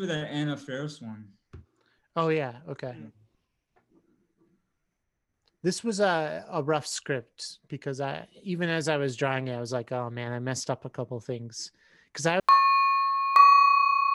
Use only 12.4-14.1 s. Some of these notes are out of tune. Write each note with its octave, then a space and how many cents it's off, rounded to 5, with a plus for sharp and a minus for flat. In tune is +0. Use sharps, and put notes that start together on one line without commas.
C#6 -20
C#6 +30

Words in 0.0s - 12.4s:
for the Anna Faris one. Oh yeah, okay. This was a, a rough script because I even as I was drawing it, I was like, oh man, I messed up a couple things. Because I